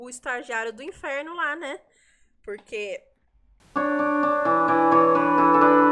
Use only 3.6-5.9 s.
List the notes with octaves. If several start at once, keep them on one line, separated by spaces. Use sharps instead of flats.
D4 C#5
D4
D4
E3
E3 D5
E3 C#5
D4 B4
E3 A4
A4
D4 B4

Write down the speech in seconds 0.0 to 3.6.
o estagiário do inferno lá, né? Porque